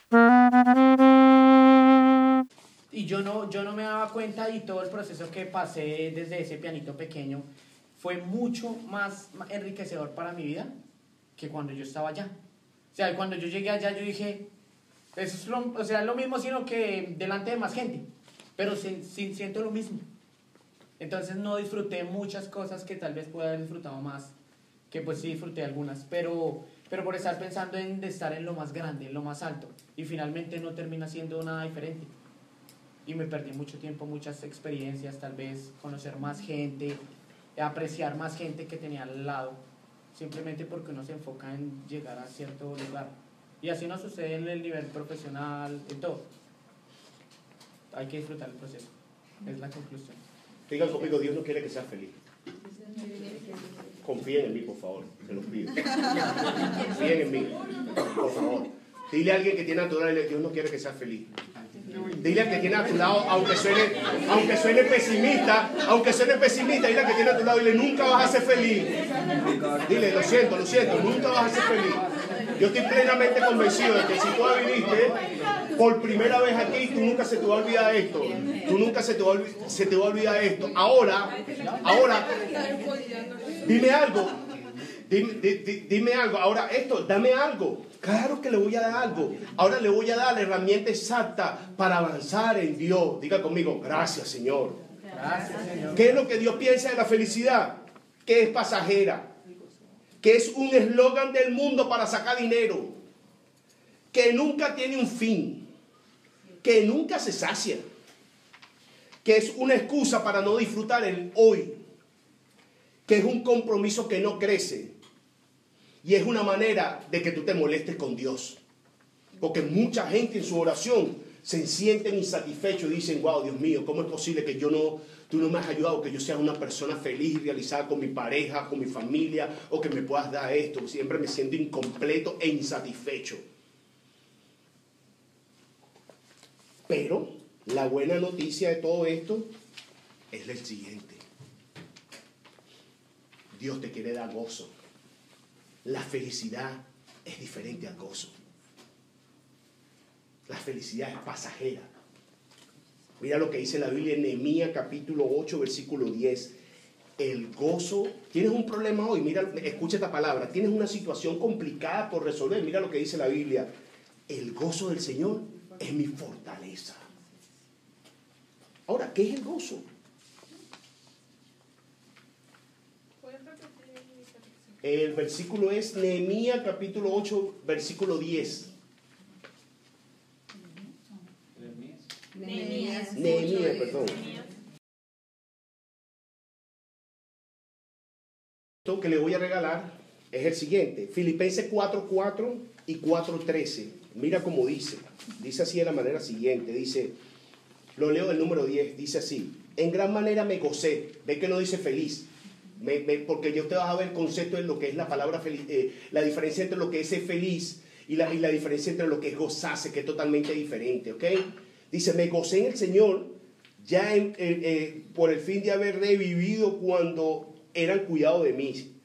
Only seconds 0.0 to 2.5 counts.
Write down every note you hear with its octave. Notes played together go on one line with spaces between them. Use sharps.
A#3
B3
B3
B3
C4
C4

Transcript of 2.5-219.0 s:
Y yo no, yo no me daba cuenta y todo el proceso que pasé desde ese pianito pequeño fue mucho más enriquecedor para mi vida que cuando yo estaba allá. O sea, cuando yo llegué allá yo dije, eso es lo, o sea, lo mismo sino que delante de más gente, pero sin, sin, siento lo mismo. Entonces no disfruté muchas cosas que tal vez pueda haber disfrutado más, que pues sí disfruté algunas, pero pero por estar pensando en estar en lo más grande, en lo más alto, y finalmente no termina siendo nada diferente. Y me perdí mucho tiempo, muchas experiencias, tal vez conocer más gente, apreciar más gente que tenía al lado, simplemente porque uno se enfoca en llegar a cierto lugar. Y así no sucede en el nivel profesional, en todo. Hay que disfrutar el proceso, es la conclusión. Digan conmigo, Dios no quiere que seas feliz. Confíen en mí, por favor, se los pido. Confíen en mí, por favor. Dile a alguien que tiene a tu lado, Dios no quiere que seas feliz. Dile al que tiene a tu lado, aunque suene, aunque suene pesimista, aunque suene pesimista, dile al que tiene a tu lado, dile, nunca vas a ser feliz. Dile, lo siento, lo siento, nunca vas a ser feliz. Yo estoy plenamente convencido de que si tú viniste por primera vez aquí, tú nunca se te va a olvidar esto. Tú nunca se te va se te va a olvidar esto. Ahora, ahora, Dime algo. Dime, di- di- dime algo. Ahora, esto, dame algo. Claro que le voy a dar algo. Ahora le voy a dar la herramienta exacta para avanzar en Dios. Diga conmigo, gracias Señor. Gracias, Señor. ¿Qué es lo que Dios piensa de la felicidad? Que es pasajera. Que es un eslogan del mundo para sacar dinero. Que nunca tiene un fin. Que nunca se sacia. Que es una excusa para no disfrutar el hoy. Que es un compromiso que no crece. Y es una manera de que tú te molestes con Dios. Porque mucha gente en su oración se sienten insatisfechos y dicen, wow, Dios mío, ¿cómo es posible que yo no, tú no me has ayudado, que yo sea una persona feliz y realizada con mi pareja, con mi familia, o que me puedas dar esto? Siempre me siento incompleto e insatisfecho. Pero la buena noticia de todo esto es el siguiente. Dios te quiere dar gozo. La felicidad es diferente al gozo. La felicidad es pasajera. Mira lo que dice la Biblia en Nehemías capítulo 8, versículo 10. El gozo, tienes un problema hoy, mira, escucha esta palabra, tienes una situación complicada por resolver, mira lo que dice la Biblia. El gozo del Señor es mi fortaleza. Ahora, ¿qué es el gozo? El versículo es Nehemías capítulo 8, versículo 10. Nehemías. Perdón. Esto que le voy a regalar es el siguiente. Filipenses 4, 4 y 4, 13. Mira cómo dice. Dice así de la manera siguiente. Dice, lo leo del número 10. Dice así. En gran manera me gocé. Ve que no dice feliz. Me- me- porque yo te vas a ver el concepto de lo que es la palabra feliz, eh, la diferencia entre lo que es ser feliz y la, y la diferencia entre lo que es gozarse, que es totalmente diferente, ¿ok? Dice, me gocé en el Señor ya en- eh, eh, por el fin de haber revivido cuando eran cuidado de mí,